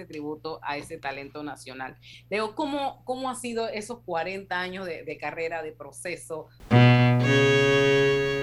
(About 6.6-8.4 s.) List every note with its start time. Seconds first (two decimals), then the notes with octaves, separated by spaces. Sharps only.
6.71 B2
7.22 C#3 C#5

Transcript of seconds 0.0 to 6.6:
tributo a ese talento nacional. Leo, ¿cómo, cómo ha sido esos 40 años de, carrera, de proceso?